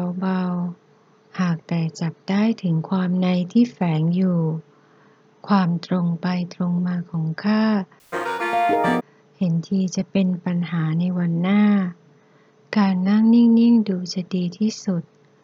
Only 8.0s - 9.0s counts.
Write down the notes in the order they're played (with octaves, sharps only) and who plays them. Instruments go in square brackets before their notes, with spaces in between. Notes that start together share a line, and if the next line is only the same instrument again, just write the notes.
[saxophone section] F#2 D#3 F3
F#2 A#4 B4
A3 A#3 F4
[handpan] F5
D#4 G#4 A#4
[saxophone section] D3 G4 D5 [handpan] F3 B3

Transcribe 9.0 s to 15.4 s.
เห็นทีจะเป็นปัญหาในวันหน้าการนั่งนิ่ง ๆ ดูจะดีที่สุด